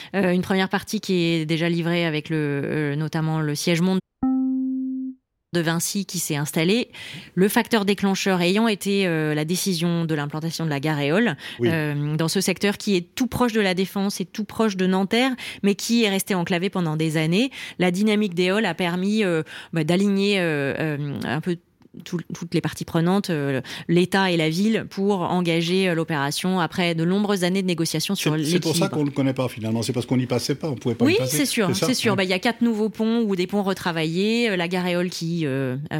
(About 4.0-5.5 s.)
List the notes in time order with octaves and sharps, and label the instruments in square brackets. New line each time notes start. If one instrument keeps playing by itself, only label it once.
[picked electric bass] C4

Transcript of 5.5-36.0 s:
de Vinci qui s'est installé. Le facteur déclencheur ayant été la décision de l'implantation de la gare Éole dans ce secteur qui est tout proche de la défense et tout proche de Nanterre, mais qui est resté enclavé pendant des années. La dynamique d'Éole a permis bah, d'aligner un peu toutes les parties prenantes, euh, l'État et la ville, pour engager euh, l'opération après de nombreuses années de négociations sur l'équilibre. C'est pour ça qu'on ne le connaît pas finalement, c'est parce qu'on n'y passait pas, on pouvait pas oui, c'est sûr, c'est sûr. Bah, il y a quatre nouveaux ponts ou des ponts retravaillés, euh, la garéole qui euh,